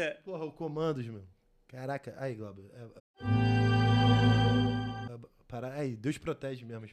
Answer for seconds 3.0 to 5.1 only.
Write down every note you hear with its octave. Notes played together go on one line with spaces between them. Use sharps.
A1 B3 G4 G6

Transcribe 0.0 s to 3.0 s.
né? porra, o comandos, meu. Caraca, aí, Globo.